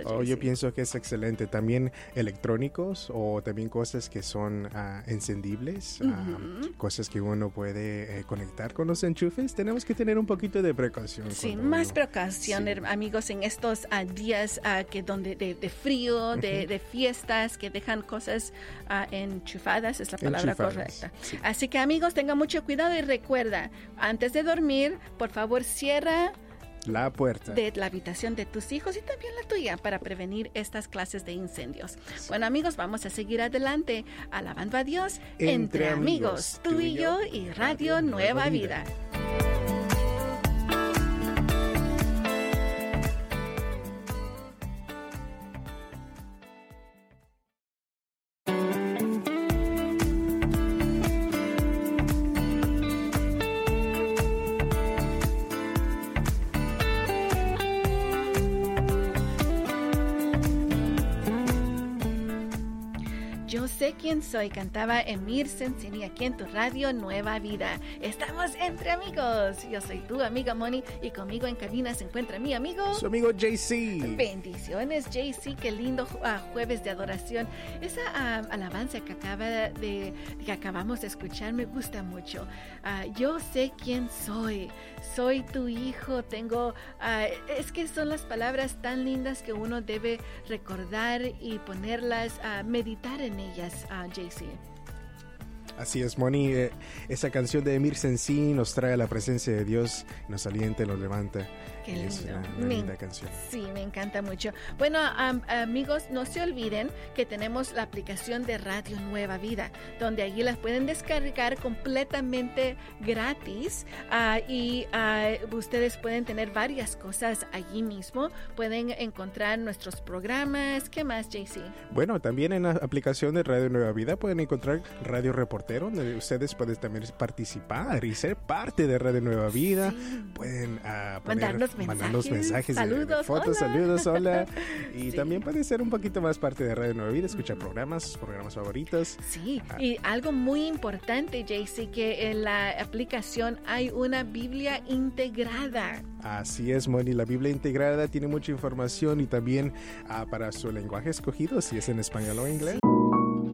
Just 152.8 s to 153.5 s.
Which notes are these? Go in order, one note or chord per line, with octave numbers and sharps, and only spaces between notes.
C#2 B2 A#3 D#4 B5
C#6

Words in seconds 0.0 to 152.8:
Oh, yo pienso que es excelente. También electrónicos o también cosas que son ah, encendibles, ah, cosas que uno puede eh, conectar con los enchufes. Tenemos que tener un poquito de precaución. Sí, más uno- precaución, Sí. amigos, en estos ah, días que donde de, de frío, de, de fiestas, que dejan cosas enchufadas, es la palabra Enchufadas, correcta. sí. Así que amigos, tengan mucho cuidado y recuerda, antes de dormir, por favor, cierra La puerta. de la habitación de tus hijos y también la tuya para prevenir estas clases de incendios. Bueno amigos, vamos a seguir adelante, alabando a Dios entre, Entre amigos, amigos, tú y yo y Radio Nueva Vida. Quién soy, cantaba Emir Sensini aquí en tu radio Nueva Vida. Estamos entre amigos. Yo soy tu amiga Moni y conmigo en cabina se encuentra mi amigo. Su amigo JC. Bendiciones, JC, qué lindo ah, jueves de adoración. Esa ah, alabanza que acaba de que acabamos de escuchar me gusta mucho. Ah, yo sé quién soy, soy tu hijo. Tengo, es que son las palabras tan lindas que uno debe recordar y ponerlas, a meditar en ellas, JC. Así es, Moni. eh, esa canción de Emir Sensi nos trae la presencia de Dios, nos alienta y nos levanta. Qué es lindo. una, una Me linda canción. Sí, me encanta mucho. Bueno, am- amigos, no se olviden que tenemos la aplicación de Radio Nueva Vida, donde allí las pueden descargar completamente gratis ah, y ah, ustedes pueden tener varias cosas allí mismo. Pueden encontrar nuestros programas. ¿Qué más, JC? Bueno, también en la aplicación de Radio Nueva Vida pueden encontrar Radio Reportero, donde ustedes pueden también participar y ser parte de Radio Nueva Vida. Pueden poner- Mandarnos mandarnos mensajes, saludos, fotos, hola. saludos, hola. Y Sí. también pueden ser un poquito más parte de Radio Nueva Vida, escuchar programas, sus programas favoritos. Sí, Ah. y algo muy importante, JC, que en la aplicación hay una Biblia integrada. Así es, Moni. La Biblia integrada tiene mucha información y también ah, para su lenguaje escogido, si es en español o inglés.